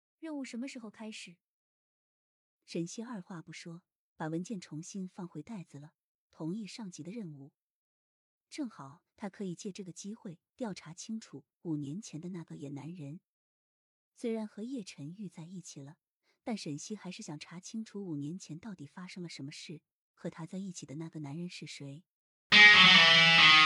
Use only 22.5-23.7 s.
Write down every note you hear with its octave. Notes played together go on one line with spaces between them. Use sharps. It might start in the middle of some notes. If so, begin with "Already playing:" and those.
G#3
F#3
F#3
E3
D#3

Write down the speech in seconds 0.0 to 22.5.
任务什么时候开始？”沈西二话不说，把文件重新放回袋子了，同意上级的任务。正好他可以借这个机会调查清楚五年前的那个野男人，虽然和叶晨玉在一起了。但沈西还是想查清楚五年前到底发生了什么事，和他在一起的那个男人是谁。